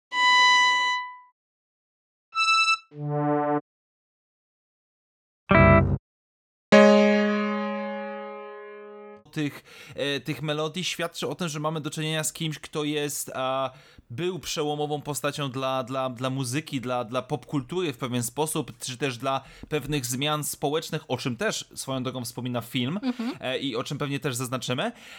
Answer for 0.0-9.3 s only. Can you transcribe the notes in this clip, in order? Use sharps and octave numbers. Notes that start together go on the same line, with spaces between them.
B5
E6
D3
F#1 C2 G3 E4
G#3 C#5 D#5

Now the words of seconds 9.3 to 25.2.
tych, e, tych melodii. Świadczy o tym, że mamy do czynienia z kimś, kto jest, a, był przełomową postacią dla, dla, dla muzyki, dla, dla popkultury w pewien sposób, czy też dla pewnych zmian społecznych, o czym też swoją drogą wspomina film mhm. e, i o czym pewnie też zaznaczymy.